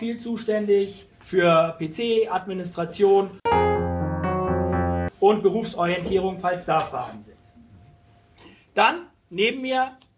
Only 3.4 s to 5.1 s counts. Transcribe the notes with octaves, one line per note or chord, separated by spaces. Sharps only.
A#4
F2 G#4
F2
D#3
F#3 F#4
F2
F2